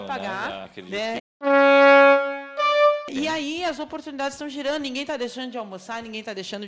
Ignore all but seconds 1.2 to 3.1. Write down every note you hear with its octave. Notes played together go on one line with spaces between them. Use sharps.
C#4
D5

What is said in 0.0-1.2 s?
apagar, né?